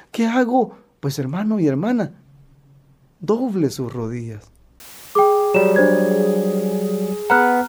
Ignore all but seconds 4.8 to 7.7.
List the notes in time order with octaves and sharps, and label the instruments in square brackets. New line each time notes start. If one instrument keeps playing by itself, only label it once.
[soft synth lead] G#4 [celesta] G5 D6
[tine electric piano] F#3 G3 [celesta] E7
[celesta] D4 C5 G#6
[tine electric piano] B3 B4 F#5 [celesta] A#5 F6 F#6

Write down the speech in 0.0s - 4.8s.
¿Qué hago? Pues hermano y hermana, doble sus rodillas.